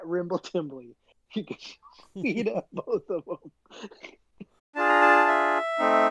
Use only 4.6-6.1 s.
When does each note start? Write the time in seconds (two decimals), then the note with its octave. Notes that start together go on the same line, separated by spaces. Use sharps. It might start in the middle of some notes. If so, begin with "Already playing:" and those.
4.75 D4 F4 G#4 A5
4.89 A#5
5.01 A5
5.27 E5
5.79 A3 C4 D#4